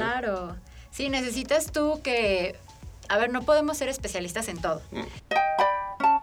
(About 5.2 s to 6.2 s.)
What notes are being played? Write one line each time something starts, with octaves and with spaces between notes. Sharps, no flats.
D#5 G5
D5 G5 B5
C#4 A5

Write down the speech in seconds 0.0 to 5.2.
Claro, sí, necesitas tú que a ver, no podemos ser especialistas en todo mm.